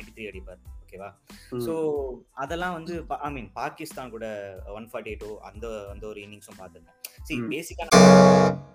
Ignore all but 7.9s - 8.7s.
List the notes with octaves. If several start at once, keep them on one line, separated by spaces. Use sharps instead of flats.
B1 F#2 C#3 C6 D6